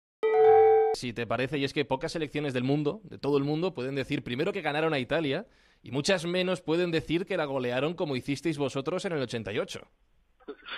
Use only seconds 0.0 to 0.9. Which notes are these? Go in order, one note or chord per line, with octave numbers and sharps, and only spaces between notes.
A4
F#5
G5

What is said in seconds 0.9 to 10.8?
si te parece, y es que pocas selecciones del mundo, de todo el mundo, pueden decir primero que ganaron a Italia y muchas menos pueden decir que la golearon como hicisteis vosotros en el 88.